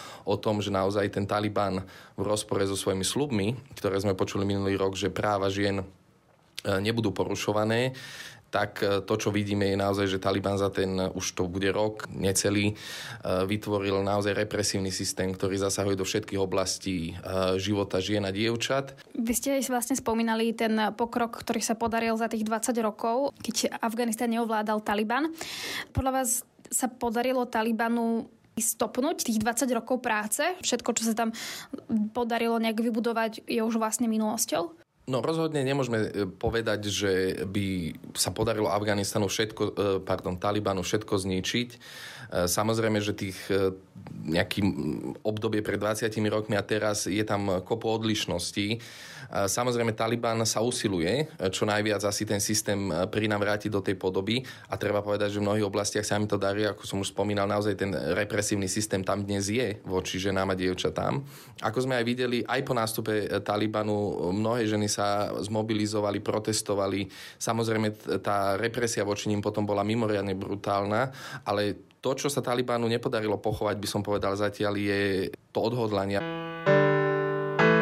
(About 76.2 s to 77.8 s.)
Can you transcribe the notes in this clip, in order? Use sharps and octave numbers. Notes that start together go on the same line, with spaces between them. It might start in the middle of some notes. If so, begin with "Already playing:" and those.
Already playing: E3
D3 G3
E3 A3